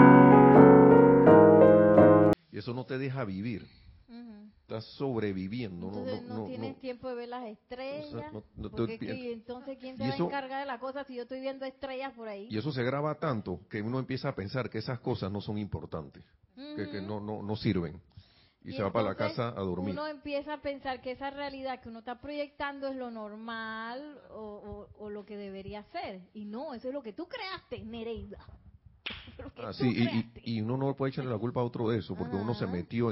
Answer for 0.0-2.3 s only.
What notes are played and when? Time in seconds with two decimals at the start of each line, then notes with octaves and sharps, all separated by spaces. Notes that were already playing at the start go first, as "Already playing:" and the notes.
Already playing: C#2 C#3 F#3 B3
0.32 G#4
0.55 C#2 C#3 F#3 B3 A4
0.91 A#4
1.26 G#2 E3 G#3 A#4
1.61 C5
1.97 G#2 E3 G#3 C5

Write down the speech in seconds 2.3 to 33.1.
y eso no te deja vivir. Estás sobreviviendo, no Entonces no no, no, tienes no. tiempo de ver las estrellas. porque es que, y entonces, ¿quién Y se va a encargar de la cosa si yo estoy viendo estrellas por ahí? Y eso se graba tanto que uno empieza a pensar que esas cosas no son importantes, que, que no, no, no sirven. Y, se va para la casa a dormir. Uno empieza a pensar que esa realidad que uno está proyectando es lo normal o, o- o lo que debería ser. Y no, eso es lo que tú creaste, Nereida. Ah, sí, y- y, y uno no puede echarle la culpa a otro de eso, porque uno se Ajá. metió